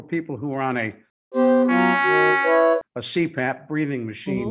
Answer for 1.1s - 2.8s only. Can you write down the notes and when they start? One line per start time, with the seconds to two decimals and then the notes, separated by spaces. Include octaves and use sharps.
1.34 B3 G4 C5
1.69 F#3 C#4 F4
2.04 D#3 F#4
2.43 E4 B4 C#5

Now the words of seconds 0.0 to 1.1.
people who are on a,